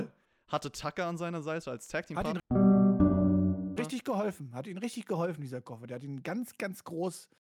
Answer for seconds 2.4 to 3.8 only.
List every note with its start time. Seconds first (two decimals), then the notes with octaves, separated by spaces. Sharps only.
2.51 B2 G3
3.00 F#2 D4